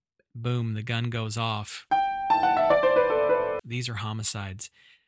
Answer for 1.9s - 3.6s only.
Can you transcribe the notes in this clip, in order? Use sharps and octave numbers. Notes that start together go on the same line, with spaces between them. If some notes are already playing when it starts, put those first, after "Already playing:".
G5
A5
F#5
E5
D5
C5
B4
A4
B4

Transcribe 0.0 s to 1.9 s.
Boom, the gun goes off.